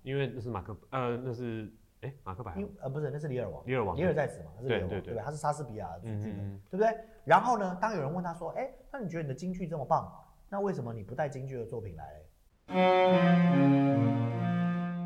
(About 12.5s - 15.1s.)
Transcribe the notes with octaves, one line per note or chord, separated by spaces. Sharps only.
F#3
F3
C#3
A#2
F3